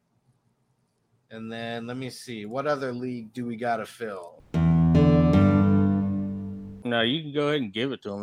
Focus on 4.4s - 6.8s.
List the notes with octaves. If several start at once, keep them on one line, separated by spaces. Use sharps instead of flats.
E2
D3
G2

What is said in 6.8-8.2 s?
No, you can go ahead and give it to him.